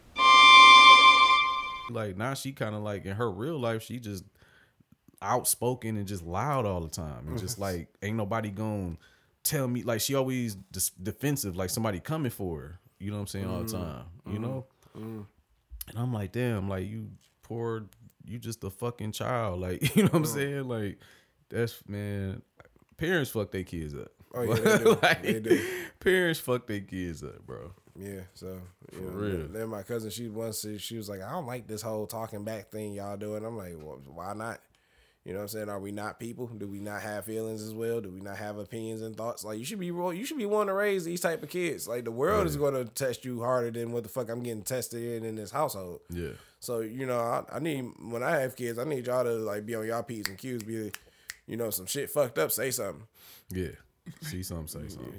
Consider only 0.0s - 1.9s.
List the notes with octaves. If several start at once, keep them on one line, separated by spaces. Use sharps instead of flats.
C6 D6